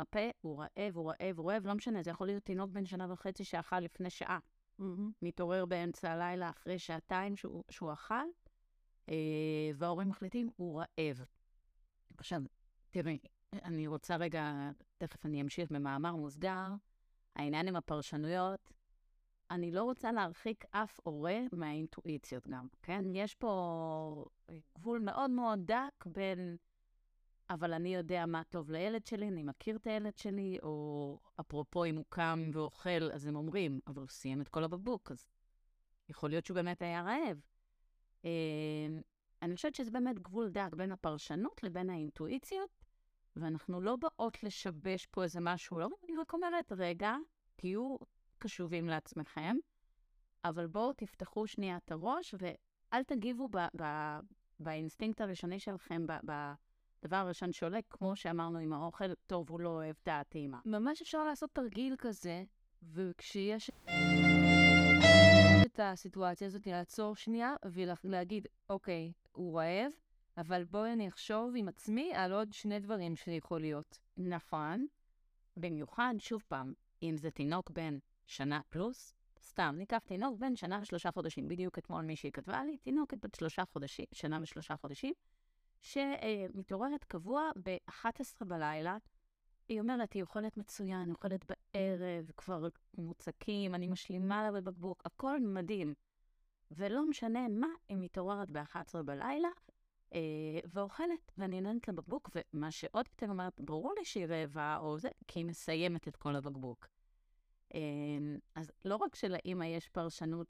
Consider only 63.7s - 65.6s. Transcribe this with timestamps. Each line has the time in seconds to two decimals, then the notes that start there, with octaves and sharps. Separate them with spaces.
63.89 F2 D3 F3 F5
64.45 F5
65.01 G2 D#3 F#3 E5